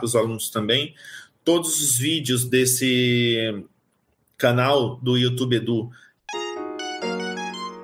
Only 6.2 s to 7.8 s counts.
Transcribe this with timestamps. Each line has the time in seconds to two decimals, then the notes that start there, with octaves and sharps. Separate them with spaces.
6.29 G#5
6.33 F4 G#4 A#5
6.56 D#4 F#4
6.79 F#5
7.02 F#3 A#3 F5
7.20 F#5
7.37 G#5
7.54 C6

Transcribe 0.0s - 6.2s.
os alunos também. Todos os vídeos desse canal do YouTube Edu